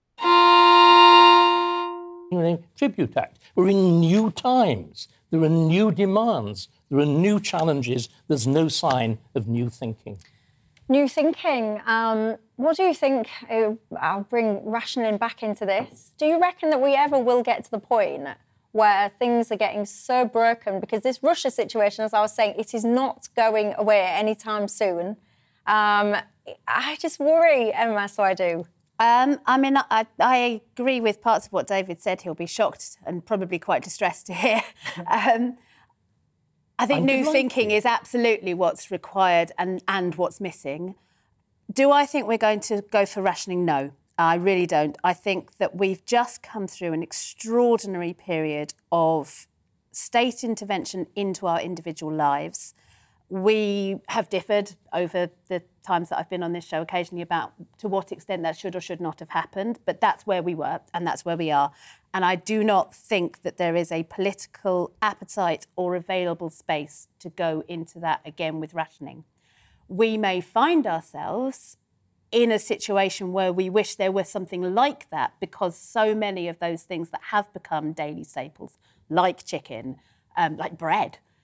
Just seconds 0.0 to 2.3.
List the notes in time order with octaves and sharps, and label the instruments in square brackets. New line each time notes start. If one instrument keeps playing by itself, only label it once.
[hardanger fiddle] F4 A#5